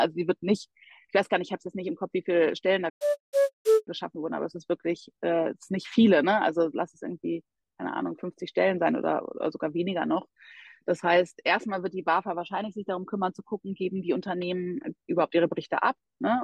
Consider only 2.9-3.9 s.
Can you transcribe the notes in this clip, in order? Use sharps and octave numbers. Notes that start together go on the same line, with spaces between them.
D5
C#5
A4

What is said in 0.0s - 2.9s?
Also die wird nicht, ich weiß gar nicht, ich habe es jetzt nicht im Kopf, wie viele Stellen da